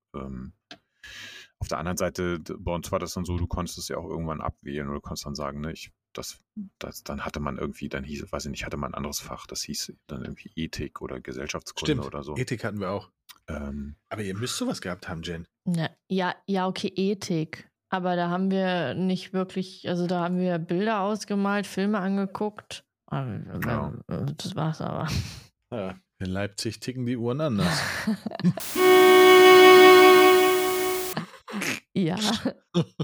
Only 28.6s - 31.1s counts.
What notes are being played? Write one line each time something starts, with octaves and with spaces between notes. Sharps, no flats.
D#4 F#4